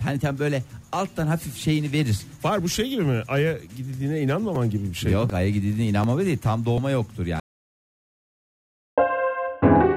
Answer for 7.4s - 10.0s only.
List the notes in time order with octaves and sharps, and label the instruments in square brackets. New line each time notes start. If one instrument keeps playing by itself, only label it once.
[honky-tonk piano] C5 F5
E2 G2 C#3 E3 G#3 C4
F#4 G4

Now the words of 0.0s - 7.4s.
Hani tam böyle alttan hafif şeyini verir. var bu şey gibi mi? Ay'a gidildiğine inanmaman gibi bir şey. Yok aya gidildiğine inanmama değil tam doğma yoktur yani.